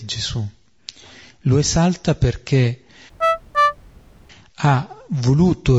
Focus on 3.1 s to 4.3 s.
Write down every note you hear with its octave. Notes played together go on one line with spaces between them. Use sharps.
E5
D5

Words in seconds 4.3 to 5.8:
ha voluto